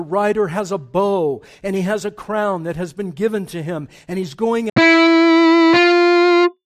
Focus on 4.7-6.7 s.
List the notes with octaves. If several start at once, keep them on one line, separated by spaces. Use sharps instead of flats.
E4
F4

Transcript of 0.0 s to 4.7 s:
rider has a bow, and he has a crown that has been given to him, and he's going